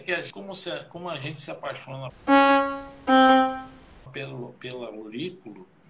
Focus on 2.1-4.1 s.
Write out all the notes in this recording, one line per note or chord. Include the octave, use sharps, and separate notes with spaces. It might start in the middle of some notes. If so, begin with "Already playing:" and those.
C#4
C4